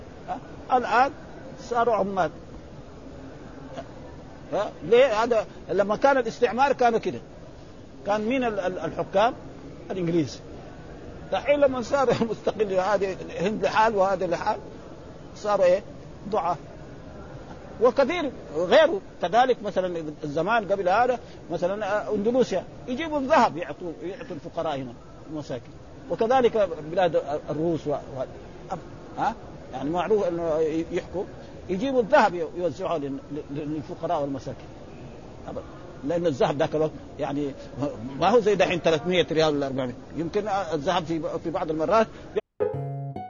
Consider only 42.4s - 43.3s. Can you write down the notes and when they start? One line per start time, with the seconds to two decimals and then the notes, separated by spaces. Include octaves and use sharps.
42.60 G#4 A4 B4 C5 G#5
42.73 C#3
43.16 F#5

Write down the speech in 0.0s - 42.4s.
ها. الآن صاروا عمال. ها ليه؟ هذا لما كان الاستعمار كانوا كده. كان مين الحكام؟ الإنجليز. دحين لما صار مستقل هذه الهند لحال وهذا لحال صاروا إيه؟ ضعاف. وكثير غيره كذلك مثلا الزمان قبل هذا مثلا اندونيسيا يجيبوا الذهب يعطوا يعطوا الفقراء هنا المساكين. وكذلك بلاد الروس و... ها؟ يعني معروف إنه يحكوا. يجيبوا الذهب يوزعوه للفقراء والمساكين. أبدا. لأن الذهب ذاك الوقت يعني ما هو زي دحين 300 ريال ولا 400 يمكن الذهب في في بعض المرات ب